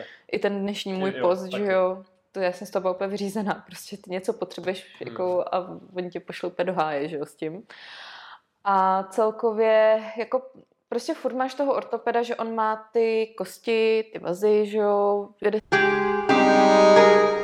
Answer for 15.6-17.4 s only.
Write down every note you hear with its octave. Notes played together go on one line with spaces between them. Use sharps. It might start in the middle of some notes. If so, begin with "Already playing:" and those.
G#3 G4 G#4
G3 G#3 C4 D#4 G4
G#4 A#4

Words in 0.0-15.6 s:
i ten dnešní můj jo, post, taky. že jo, to já jsem z toho úplně vyřízená, prostě ty něco potřebuješ mm. jako, a oni tě pošlou úplně do háje, že jo, s tím. A celkově jako prostě furt máš toho ortopeda, že on má ty kosti, ty vazy, že jo, jede